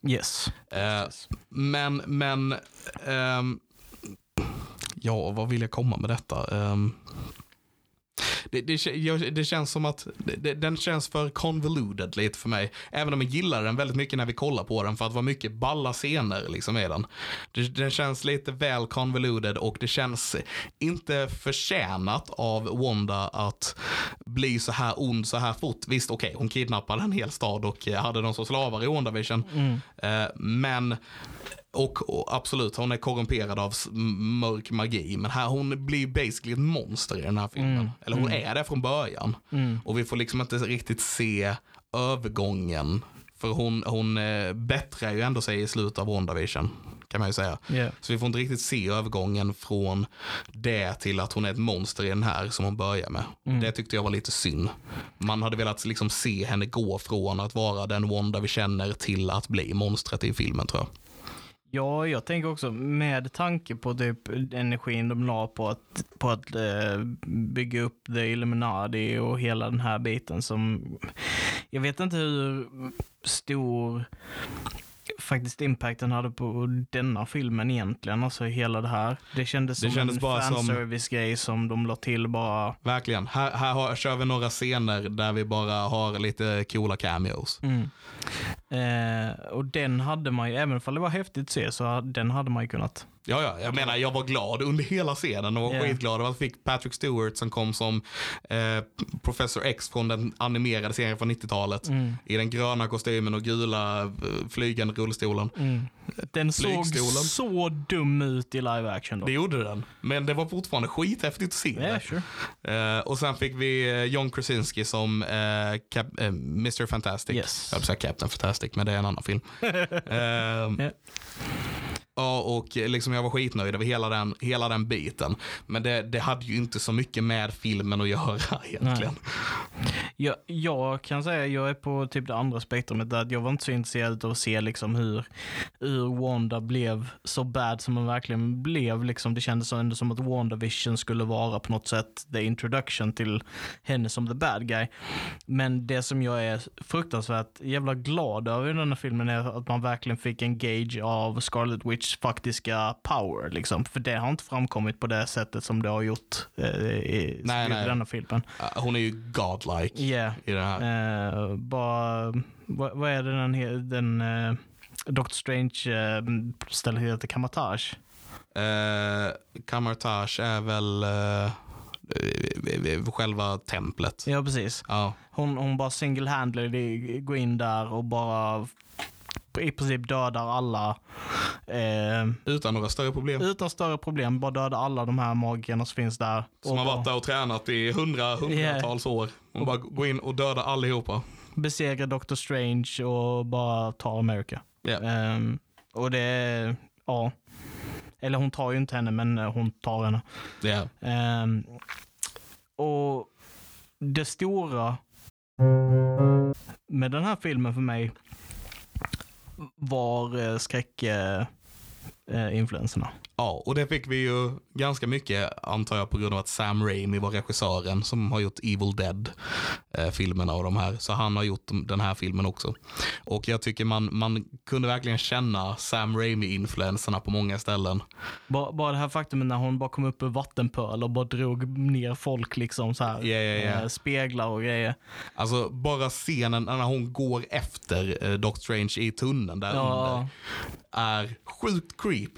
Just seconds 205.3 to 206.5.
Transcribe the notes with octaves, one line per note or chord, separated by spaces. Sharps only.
C3
C3
C#3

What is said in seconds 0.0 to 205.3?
Yes. Eh, men, men, ehm, ja, vad vill jag komma med detta? Det, det, känns som att det, den känns för convoluted lite för mig. Även om jag gillar den väldigt mycket när vi kollar på den för att det var mycket balla scener liksom i den. Den känns lite väl convoluted och det känns inte förtjänat av Wanda att bli så här ond så här fort. Visst, okej, hon kidnappade en hel stad och hade dem som slavar i WandaVision. Eh, men och, och absolut, hon är korrumperad av mörk magi. Men här, hon blir basically ett monster i den här filmen. Mm, Eller hon är det från början. Mm. Och vi får liksom inte riktigt se övergången. För hon, hon eh, bättrar ju ändå sig i slutet av WandaVision, kan man ju säga. Yeah. Så vi får inte riktigt se övergången från det till att hon är ett monster i den här som hon börjar med. Mm. Det tyckte jag var lite synd. Man hade velat liksom se henne gå från att vara den Wanda vi känner till att bli monstret i filmen tror jag. Ja, jag tänker också med tanke på typ energin de la på att, på att eh, bygga upp The Illuminati och hela den här biten som, jag vet inte hur stor faktiskt impacten hade på denna filmen egentligen, alltså hela det här. Det kändes Det som kändes en bara som- fanservice-grej som de la till bara. Verkligen. Här, här har, kör vi några scener där vi bara har lite coola cameos. Mm. Eh, och den hade man ju, även om det var häftigt att se, så den hade man ju kunnat. Ja, ja, jag menar jag var glad under hela scenen och var Ja. skitglad över att fick Patrick Stewart som kom som eh, Professor X från den animerade serien från 90-talet. Mm. I den gröna kostymen och gula eh, flygande rullstolen. Mm. Den såg så dum ut i live action då. Det gjorde den, men det var fortfarande skithäftigt att se. Det. sure. Eh, och sen fick vi eh, John Krasinski som eh, eh, Mr. Fantastic. Yes. Jag höll säga Captain Fantastic, men det är en annan film. Ehm, Ja. Och liksom jag var skitnöjd över hela den, hela den biten. Men det, det hade ju inte så mycket med filmen att göra egentligen. Jag, jag kan säga jag är på typ det andra spektrumet där att jag var inte så intresserad av att se liksom hur, hur Wanda blev så bad som hon verkligen blev. Liksom, det kändes ändå som att WandaVision skulle vara på något sätt the introduction till henne som the bad guy. Men det som jag är fruktansvärt jävla glad över i den här filmen är att man verkligen fick en gauge av Scarlet Witchs faktiska power. Liksom. För det har inte framkommit på det sättet som det har gjort eh, i, Nej, i nej. denna filmen. Eh, Hon är ju godlike Yeah. i den här. Eh, bara, vad, vad är det den, den uh, Doctor Strange uh, stället heter? Kamatage? Eh, Kamartage är väl eh, eh, själva templet. Ja, precis. Ja. Hon, hon bara single-handedly går in där och bara i princip dödar alla. Eh, Utan några större problem. utan större problem, bara dödar alla de här magikerna som finns där. Som Och har varit där och tränat i hundra, hundratals år. Och bara gå in och döda allihopa. Besegrar Doctor Strange och bara tar America. Ja. Ehm, och det ja. Eller hon tar ju inte henne, men eh, hon tar henne. Ja. Ehm, och det stora